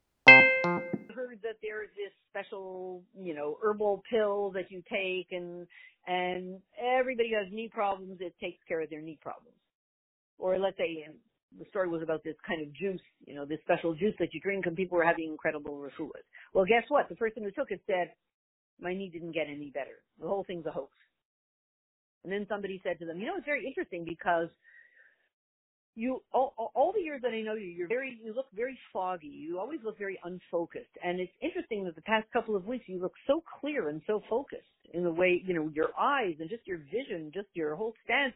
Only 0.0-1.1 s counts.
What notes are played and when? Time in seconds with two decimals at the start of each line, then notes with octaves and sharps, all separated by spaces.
0.27 C3 C5
0.64 F3